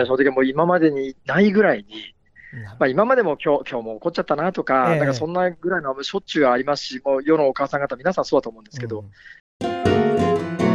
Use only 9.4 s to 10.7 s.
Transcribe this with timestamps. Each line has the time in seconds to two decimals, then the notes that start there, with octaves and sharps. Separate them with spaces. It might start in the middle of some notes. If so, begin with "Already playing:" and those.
9.61 C4 F4
9.85 D3 A3 A#3 F#4 G#4 A#4
10.17 F3 C4 G#4
10.36 E3 F3
10.59 B2 E3 F#3 A3 C4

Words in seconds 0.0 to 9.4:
その時はもう今までにないぐらいに、まあ今までも今日、今日も怒っちゃったなとか、なんかそんなぐらいのしょっちゅうありますし、もう世のお母さん方皆さんそうだと思うんですけど、